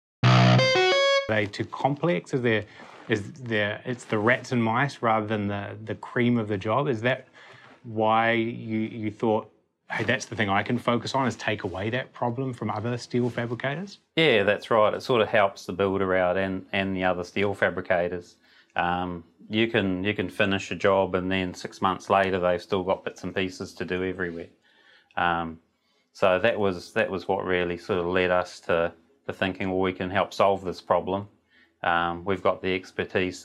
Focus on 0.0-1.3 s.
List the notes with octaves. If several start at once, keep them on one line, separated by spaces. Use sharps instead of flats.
B1
C5
F#4
C#5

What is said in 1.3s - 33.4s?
they too complex? Is there, is there, it's the rats and mice rather than the, the cream of the job? Is that why you, you thought hey, that's the thing I can focus on is take away that problem from other steel fabricators? Yeah, that's right. It sort of helps the builder out and, and the other steel fabricators. Um, you can you can finish a job and then six months later they've still got bits and pieces to do everywhere. Um, so that was that was what really sort of led us to, to thinking, well, we can help solve this problem. Um, we've got the expertise